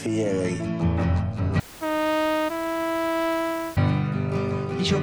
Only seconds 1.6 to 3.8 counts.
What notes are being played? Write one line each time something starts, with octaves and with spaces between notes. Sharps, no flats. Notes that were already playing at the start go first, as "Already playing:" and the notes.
D#4
E4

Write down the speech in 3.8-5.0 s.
y yo